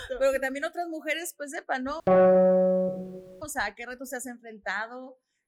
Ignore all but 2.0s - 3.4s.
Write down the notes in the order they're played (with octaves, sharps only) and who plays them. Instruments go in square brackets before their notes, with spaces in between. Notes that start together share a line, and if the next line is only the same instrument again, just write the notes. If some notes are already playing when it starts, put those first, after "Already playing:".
[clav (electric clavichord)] F#3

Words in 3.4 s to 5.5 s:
O sea, ¿a qué retos te has enfrentado?